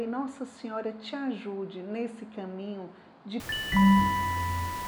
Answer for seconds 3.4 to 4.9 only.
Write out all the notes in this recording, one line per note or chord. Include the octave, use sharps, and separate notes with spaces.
A6 F#7
G3 A#3 B5 B6
F2 D#4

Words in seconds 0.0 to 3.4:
e Nossa Senhora te ajude nesse caminho de